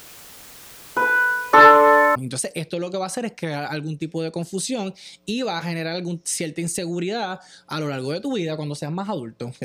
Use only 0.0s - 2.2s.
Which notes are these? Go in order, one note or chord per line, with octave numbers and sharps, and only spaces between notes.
B4
D4 A4 C6